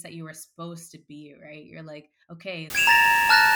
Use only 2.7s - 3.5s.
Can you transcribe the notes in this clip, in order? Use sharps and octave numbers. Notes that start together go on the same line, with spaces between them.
G#6 D7 E7 F7
A#5 A6 A#6
A5 F6 F#6 A6 A#6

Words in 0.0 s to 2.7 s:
that you were supposed to be, right? You're like, okay,